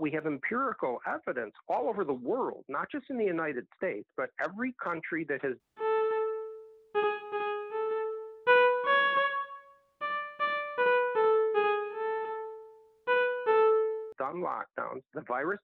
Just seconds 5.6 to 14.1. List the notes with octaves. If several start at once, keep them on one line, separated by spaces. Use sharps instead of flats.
A4
G#4
G#4
A4
B4
C#5
D5
D5
B4
A4
G#4
A4
B4
A4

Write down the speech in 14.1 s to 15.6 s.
done lockdowns, the virus